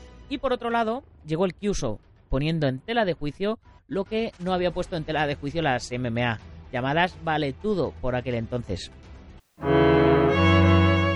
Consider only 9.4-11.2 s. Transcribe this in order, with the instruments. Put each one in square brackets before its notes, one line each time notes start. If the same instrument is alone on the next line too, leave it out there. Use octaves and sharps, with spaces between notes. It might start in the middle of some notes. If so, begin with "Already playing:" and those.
[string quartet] D#2 C#3 E3
F#2 C#5
E3
C#5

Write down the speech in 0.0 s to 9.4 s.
y por otro lado, llegó el Kyuso, poniendo en tela de juicio lo que no había puesto en tela de juicio las MMA, llamadas valetudo por aquel entonces.